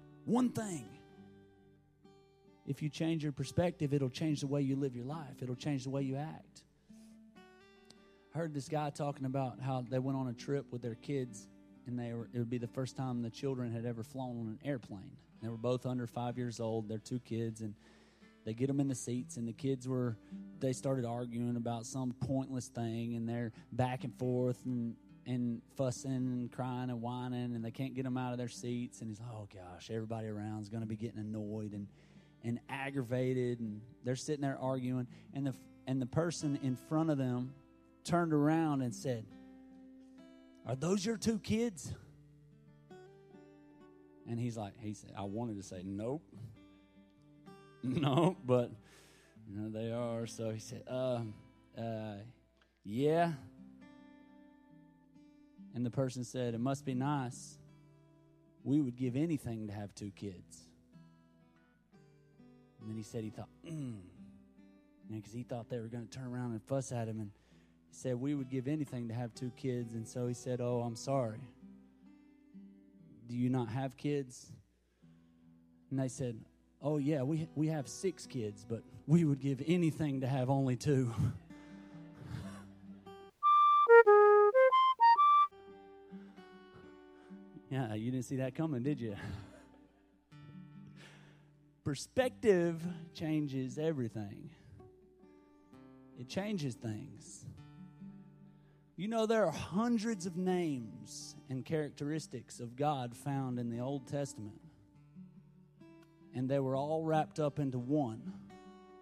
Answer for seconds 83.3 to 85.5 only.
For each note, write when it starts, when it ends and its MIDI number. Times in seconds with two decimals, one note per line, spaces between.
83.43 83.85 86
83.88 84.00 70
84.06 84.49 68
84.54 84.68 72
84.71 84.92 84
85.00 85.16 82
85.17 85.43 86